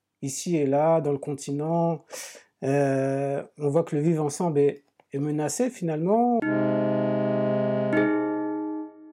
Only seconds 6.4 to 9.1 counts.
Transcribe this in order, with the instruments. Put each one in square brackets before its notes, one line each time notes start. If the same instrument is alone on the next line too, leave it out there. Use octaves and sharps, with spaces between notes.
[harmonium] C3 G#3 [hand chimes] D#4
[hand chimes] D#4 G#4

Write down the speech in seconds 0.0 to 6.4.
ici et là, dans le continent, euh, on voit que le vivre ensemble est, est menacé finalement.